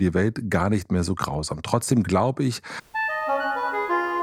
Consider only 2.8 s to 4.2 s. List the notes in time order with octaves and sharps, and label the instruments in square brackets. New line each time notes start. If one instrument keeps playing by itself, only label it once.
[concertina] A5
D#5
C#4
F#6
B4
G#4
F4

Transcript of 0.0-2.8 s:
die Welt gar nicht mehr so grausam. Trotzdem glaube ich,